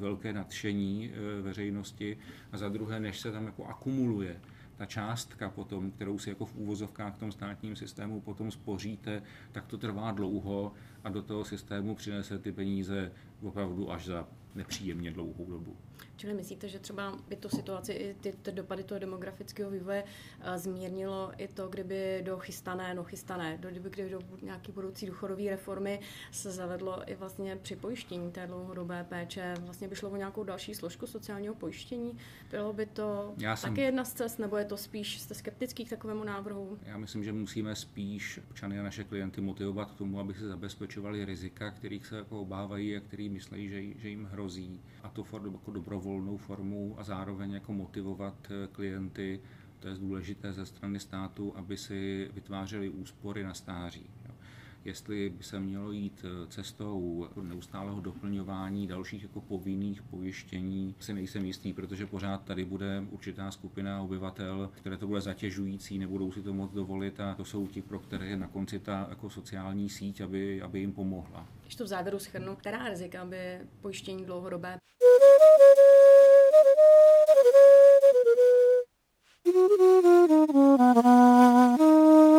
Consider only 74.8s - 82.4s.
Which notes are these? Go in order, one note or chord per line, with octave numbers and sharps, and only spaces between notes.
B4
C#5
D#5
C#5
C#5
D#5
C#5
D#5
D#5
C#5
B4
C#5
C#5
B4
A#4
B4
F4
F#4
G#4
F#4
F4
D#4
D#4
C#4
B3
A#3
B3
D#4